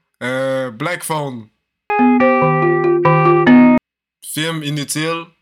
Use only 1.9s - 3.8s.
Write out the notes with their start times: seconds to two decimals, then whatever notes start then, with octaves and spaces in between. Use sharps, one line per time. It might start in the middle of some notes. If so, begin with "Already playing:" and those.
Already playing: G#4
1.99 B3
2.20 G4 C5
2.42 D#3
2.62 F4
2.84 F4
3.05 D#3 G4
3.25 F4
3.47 B3 D#4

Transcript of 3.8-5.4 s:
Film inutile.